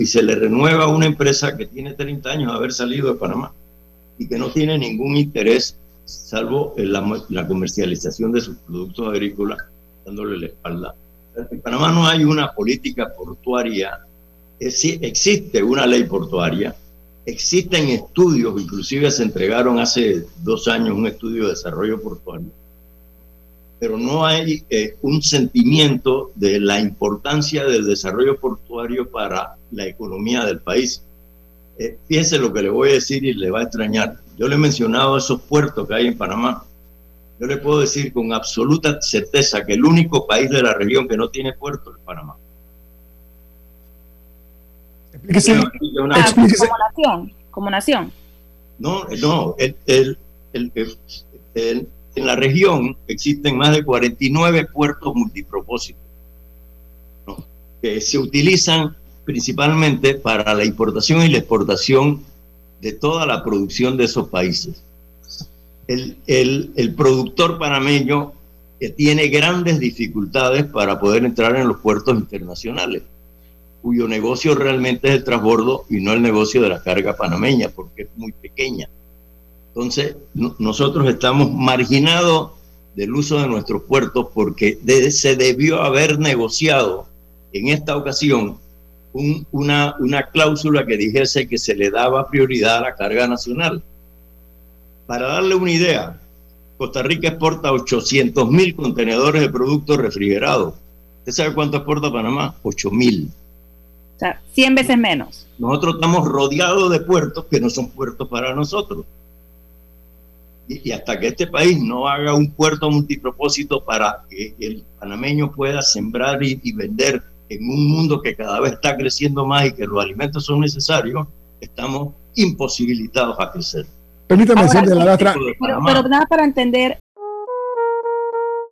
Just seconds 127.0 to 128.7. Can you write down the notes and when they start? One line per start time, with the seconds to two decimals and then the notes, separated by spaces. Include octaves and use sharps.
127.19 G#4
127.47 B4
127.76 A#4
128.04 A#4
128.33 A#4